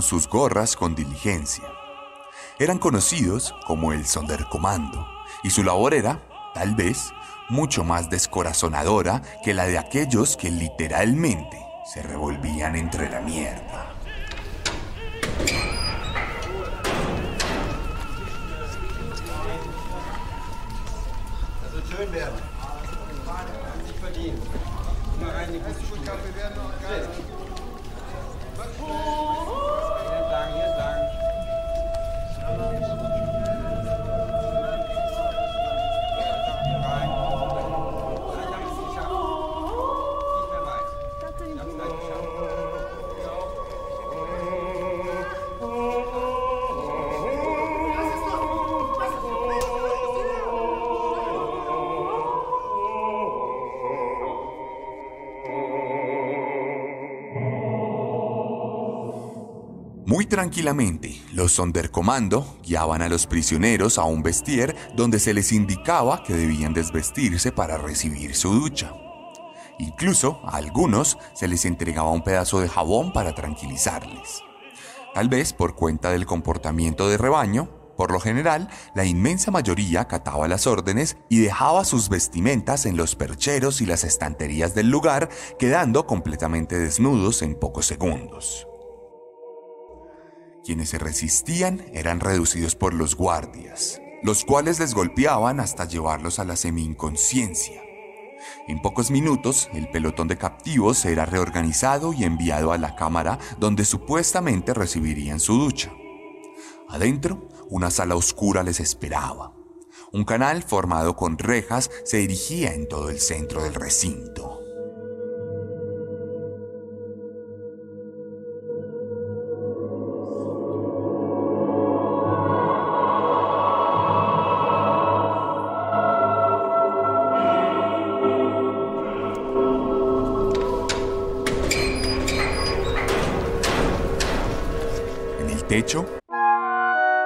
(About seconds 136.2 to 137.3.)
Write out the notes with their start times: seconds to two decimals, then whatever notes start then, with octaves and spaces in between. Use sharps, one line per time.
136.32 A#3 F4 G#5
136.62 F#5
136.94 D#4 F#4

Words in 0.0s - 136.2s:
sus gorras con diligencia. Eran conocidos como el Sonderkommando, y su labor era, tal vez, mucho más descorazonadora que la de aquellos que literalmente se revolvían entre la mierda. Tranquilamente, los Sonderkommando guiaban a los prisioneros a un vestier donde se les indicaba que debían desvestirse para recibir su ducha. Incluso a algunos se les entregaba un pedazo de jabón para tranquilizarles. Tal vez por cuenta del comportamiento de rebaño, por lo general, la inmensa mayoría acataba las órdenes y dejaba sus vestimentas en los percheros y las estanterías del lugar, quedando completamente desnudos en pocos segundos. Quienes se resistían eran reducidos por los guardias, los cuales les golpeaban hasta llevarlos a la semi-inconsciencia. En pocos minutos, el pelotón de captivos era reorganizado y enviado a la cámara donde supuestamente recibirían su ducha. Adentro, una sala oscura les esperaba. Un canal formado con rejas se dirigía en todo el centro del recinto. Techo,